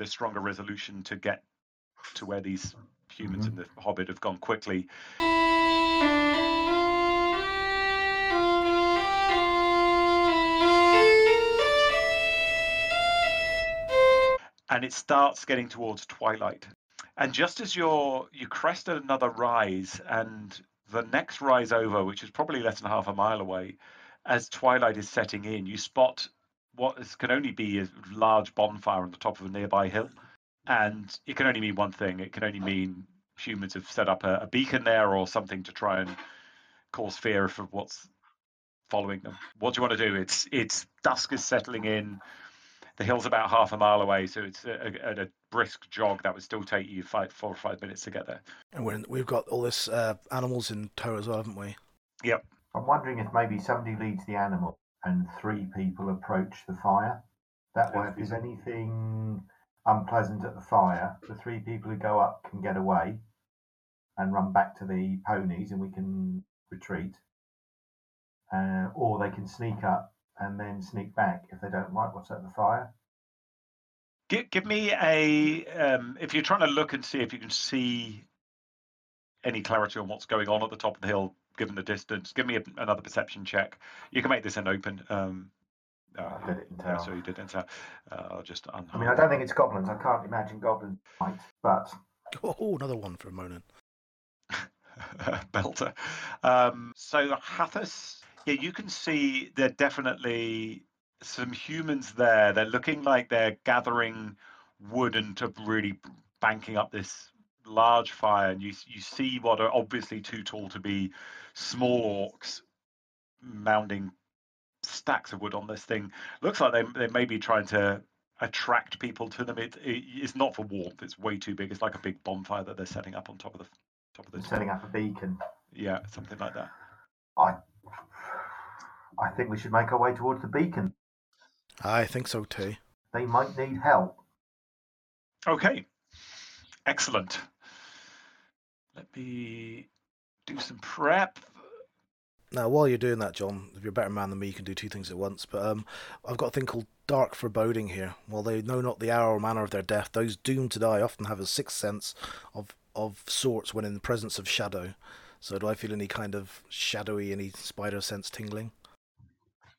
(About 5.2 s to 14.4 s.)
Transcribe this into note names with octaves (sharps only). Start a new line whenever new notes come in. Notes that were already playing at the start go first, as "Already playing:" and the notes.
Already playing: E4
D4
E4
F4
G4
F4
F4
G4
F4
E4
F4
A4
A#4
D5
E5
F5
E5
C5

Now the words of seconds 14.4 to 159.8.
and it starts getting towards twilight. And just as you're you crest another rise, and the next rise over, which is probably less than half a mile away, as twilight is setting in, you spot what is, can only be a large bonfire on the top of a nearby hill, and it can only mean one thing. It can only mean humans have set up a, a beacon there or something to try and cause fear of what's following them. What do you want to do? It's it's dusk is settling in. The hill's about half a mile away, so it's at a brisk jog that would still take you five, four or five minutes to get there. And we're in, we've got all this uh, animals in tow as well, haven't we? Yep. I'm wondering if maybe somebody leads the animal and three people approach the fire. That way, if there's anything unpleasant at the fire, the three people who go up can get away and run back to the ponies and we can retreat. Uh, or they can sneak up and then sneak back if they don't like what's at the fire. Give, give me a um, if you're trying to look and see if you can see any clarity on what's going on at the top of the hill, given the distance. Give me a, another perception check. You can make this an open. Um, uh, I did it in yeah, town. so you did it. Uh, I'll just. I mean, I don't think it's goblins. I can't imagine goblins fight, but Oh, another one for Monin. belter. Um, so Hathis, yeah, you can see they're definitely some humans there. They're looking like they're gathering wood and to really banking up this large fire, and you you see what are obviously too tall to be small orcs mounding stacks of wood on this thing. Looks like they they may be trying to attract people to them. It, it it's not for warmth. It's way too big. It's like a big bonfire that they're setting up on top of the top of the setting up a beacon. yeah, something like that. I, I think we should make our way towards the beacon. I think so too. They might need help. Okay, excellent. Let me do some prep. Now, while you're doing that, John, if you're a better man than me, you can do two things at once. But um, I've got a thing called dark foreboding here. While they know not the hour or manner of their death, those doomed to die often have a sixth sense of of sorts when in the presence of shadow. So, do I feel any kind of shadowy, any spider sense tingling?